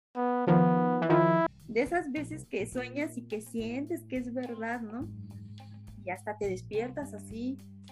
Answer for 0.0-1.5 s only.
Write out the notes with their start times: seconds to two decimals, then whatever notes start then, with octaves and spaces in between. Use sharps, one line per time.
0.16 B3
0.47 D#3 F3 B3
1.01 E3
1.09 D#3 F3 E4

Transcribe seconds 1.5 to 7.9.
de esas veces que sueñas y que sientes que es verdad, ¿no? Y hasta te despiertas así